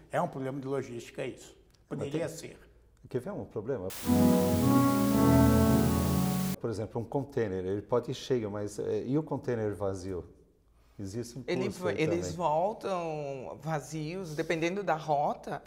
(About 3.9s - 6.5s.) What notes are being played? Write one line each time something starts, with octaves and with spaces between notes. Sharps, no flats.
F#2 E3 G#3 B3
B2 G#3 C#4
E2 B2 A3 C#4
E2 C#3 F#3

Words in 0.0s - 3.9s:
É um problema de logística isso. Poderia tem, ser. Quer ver um problema?